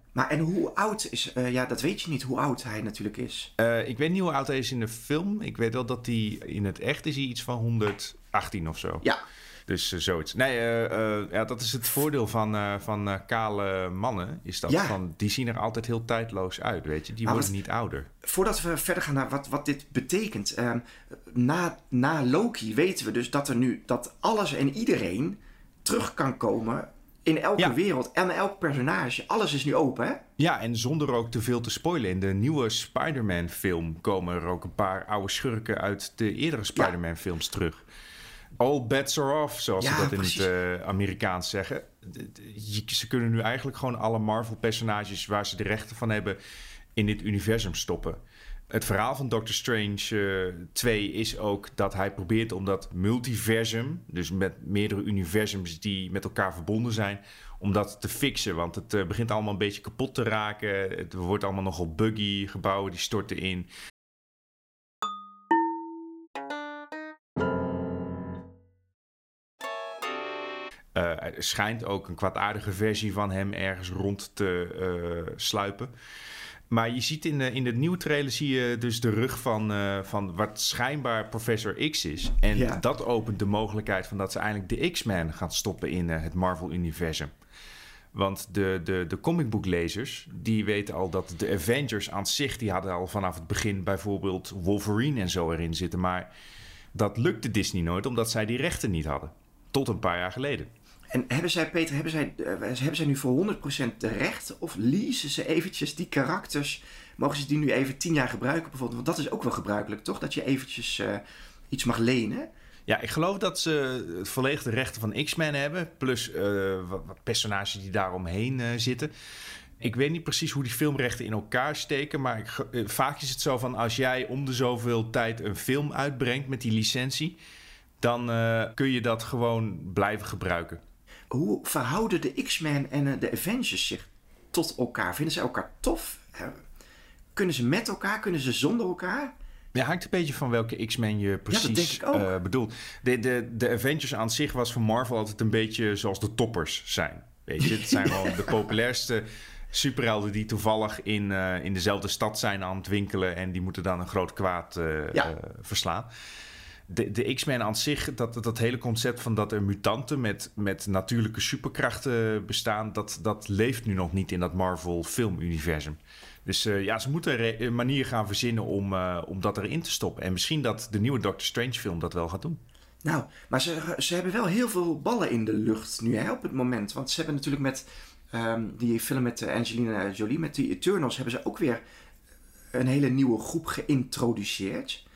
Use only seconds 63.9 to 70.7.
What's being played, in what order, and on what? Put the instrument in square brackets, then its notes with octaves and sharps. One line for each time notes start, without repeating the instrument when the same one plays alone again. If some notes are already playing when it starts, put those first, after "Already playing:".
[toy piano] D#6
E4
[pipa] C#3
D4
D#4
[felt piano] F1 F#2 C4 A4 B5 F6
[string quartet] A#4 E5 G#5 [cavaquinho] C#5 A5
[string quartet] C3 D4 [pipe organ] C4 F#4 [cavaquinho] A4 F5 D#6